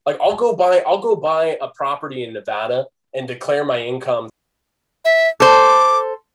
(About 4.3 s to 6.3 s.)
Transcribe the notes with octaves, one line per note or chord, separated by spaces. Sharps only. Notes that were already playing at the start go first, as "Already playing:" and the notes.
E5
A4 C5 D6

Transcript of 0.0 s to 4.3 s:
Like I'll go buy, I'll go buy a property in Nevada and declare my income